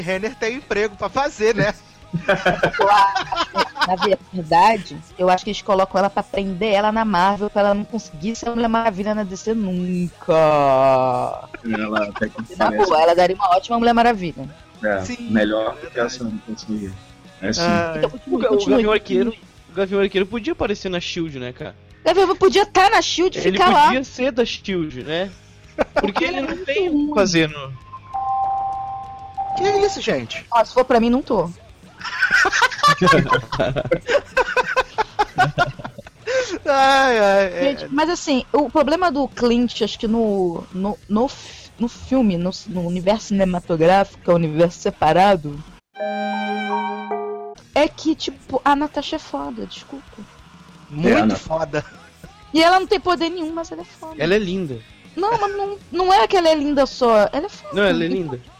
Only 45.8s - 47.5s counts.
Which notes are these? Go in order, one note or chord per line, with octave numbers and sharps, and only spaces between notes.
G#3 D#5 G5
A5
A#5 C#6
G#4 F5 G#5